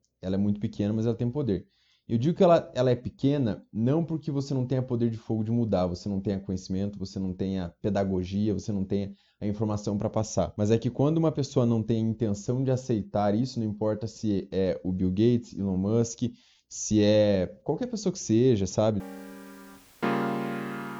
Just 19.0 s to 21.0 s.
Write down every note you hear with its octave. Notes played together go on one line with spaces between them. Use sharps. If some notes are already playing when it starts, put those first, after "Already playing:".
Already playing: G3 C#4 G4 A#4
C#3 G3 A#3 F4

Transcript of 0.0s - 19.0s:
Ela é muito pequena, mas ela tem poder. Eu digo que ela, ela é pequena não porque você não tenha poder de fogo de mudar, você não tenha conhecimento, você não tenha pedagogia, você não tenha a informação para passar. Mas é que quando uma pessoa não tem intenção de aceitar isso, não importa se é o Bill Gates, Elon Musk, se é qualquer pessoa que seja, sabe?